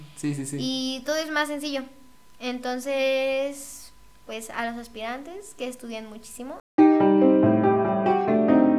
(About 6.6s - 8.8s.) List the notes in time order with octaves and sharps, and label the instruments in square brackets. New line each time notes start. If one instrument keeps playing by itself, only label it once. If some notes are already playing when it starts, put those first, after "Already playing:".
[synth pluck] D#4 [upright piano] G4
[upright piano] G3
C4
A2
G4
G3
[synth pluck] F#4 [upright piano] G4
[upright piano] A3 [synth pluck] D4
[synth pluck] C4 [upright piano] D#4